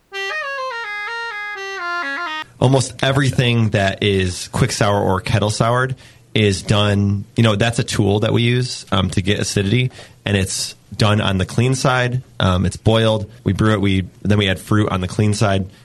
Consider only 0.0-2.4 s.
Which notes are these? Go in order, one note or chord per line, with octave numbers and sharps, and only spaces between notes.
G4
D#5
C#5
C5
A#4
G#4
A#4
G#4
G4
F4
C#4
F4
D#4